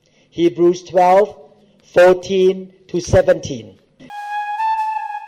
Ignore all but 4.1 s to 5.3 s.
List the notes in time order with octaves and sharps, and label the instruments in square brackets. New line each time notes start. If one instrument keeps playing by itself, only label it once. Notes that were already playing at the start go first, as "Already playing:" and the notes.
Already playing: [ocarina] G#5
A5
A5
G#5